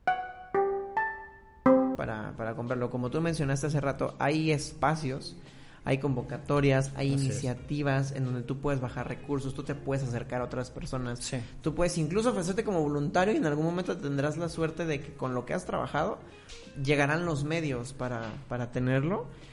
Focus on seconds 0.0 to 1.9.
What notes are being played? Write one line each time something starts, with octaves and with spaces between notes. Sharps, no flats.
F#5
G4
A5
C4